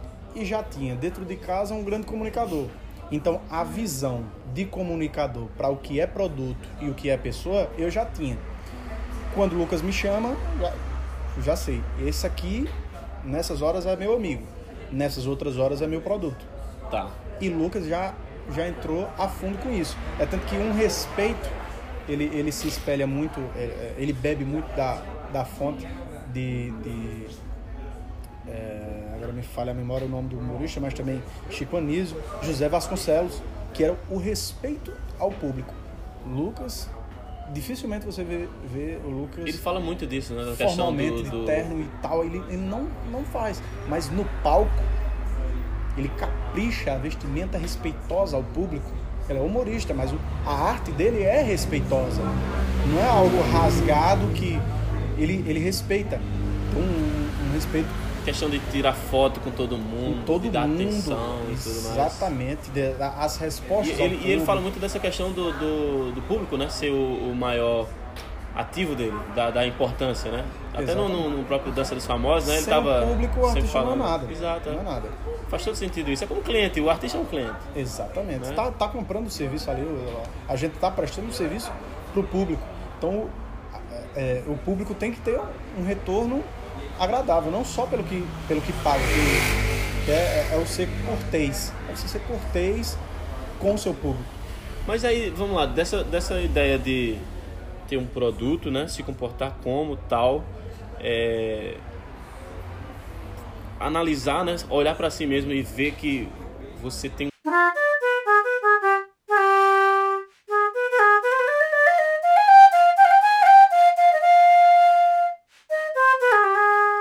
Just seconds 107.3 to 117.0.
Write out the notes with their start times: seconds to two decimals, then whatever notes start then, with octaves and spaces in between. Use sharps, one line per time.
107.45 D#4
107.51 F4
107.75 D5
108.01 B4
108.26 G#4
108.44 B4
108.62 G#4
108.82 G4
109.29 G#4
109.37 G4
110.49 G#4
110.74 B4
110.91 B4
110.99 G#4
111.23 B4
111.32 C5
111.39 B4
111.48 D5
111.61 D#5
111.72 D5
111.87 F5
111.99 D#5
112.23 F5
112.37 G#5
112.48 G5
112.73 F5
112.97 G5
113.05 F5
113.11 G5
113.22 G#5
113.43 F5
113.46 G5
113.71 F5
113.97 F5
114.13 D#5
114.22 F5
115.70 D#5
115.95 C5
116.21 B4
116.32 G#4
116.43 G4
116.55 G#4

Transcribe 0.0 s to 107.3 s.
e já tinha dentro de casa um grande comunicador. Então, a visão de comunicador para o que é produto e o que é pessoa, eu já tinha. Quando o Lucas me chama, já, já sei. Esse aqui, nessas horas, é meu amigo. Nessas outras horas, é meu produto. Tá. E Lucas já, já entrou a fundo com isso. É tanto que um respeito, ele, ele se espelha muito, é, é, ele bebe muito da, da fonte de. de é, agora me falha a memória o nome do humorista, mas também Chico Anísio, José Vasconcelos, que era o respeito ao público. Lucas, dificilmente você vê, vê o Lucas Ele fala muito disso, né? Da formalmente do, do... de terno e tal, ele, ele não, não faz. Mas no palco, ele capricha a vestimenta respeitosa ao público. Ele é humorista, mas a arte dele é respeitosa. Não é algo rasgado que ele, ele respeita. Um, um respeito questão de tirar foto com todo com mundo, todo de dar mundo. atenção e tudo mais. Exatamente. de- as E respostas ao ele, e ele fala muito dessa questão do, do, do público, né? Ser o, o maior ativo dele, da, da importância, né? Até no, no- próprio Dança dos Famosos, né? Ele Sem tava o público, o artista falando. não é nada. Exato. Não é nada. Faz todo sentido isso. É como cliente, o artista é um cliente. Exatamente. Né? Você tá, tá comprando o serviço ali, o- a gente tá prestando um serviço pro público. Então, o- é, o público tem que ter um retorno agradável, não só pelo que, pelo que paga, que, que é, é o ser cortês. É você ser cortês com o seu público. Mas aí, vamos lá, dessa, dessa ideia de ter um produto, né? Se comportar como tal, é, analisar, né? Olhar para si mesmo e ver que você tem